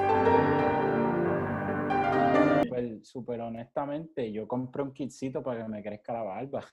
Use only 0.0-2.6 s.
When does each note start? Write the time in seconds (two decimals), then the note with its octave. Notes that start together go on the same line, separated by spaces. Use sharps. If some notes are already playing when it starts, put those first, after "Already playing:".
Already playing: G1 G4 G5
0.09 A4 A5
0.14 F2
0.25 A#4 A#5
0.37 D3
0.58 C2 G4 G5
0.80 A#2
1.02 F3
1.25 G1
1.47 G2
1.68 D3
1.90 C2 G4 G5
2.04 F5
2.12 C3 D#4 D#5
2.34 D#3 D4 D5